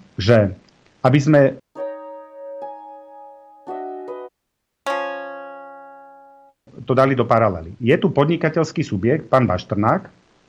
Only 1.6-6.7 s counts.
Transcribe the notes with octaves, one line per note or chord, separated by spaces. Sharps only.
D#4 C#5 G5 A#5
G#5
D4 F#4 D#5 E5
B4 D#5
F3 C#4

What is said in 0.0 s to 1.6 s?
že aby sme